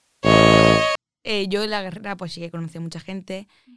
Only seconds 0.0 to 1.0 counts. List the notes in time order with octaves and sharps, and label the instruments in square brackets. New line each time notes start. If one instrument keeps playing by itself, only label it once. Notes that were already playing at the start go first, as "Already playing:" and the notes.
[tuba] A1 [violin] C#5 D#5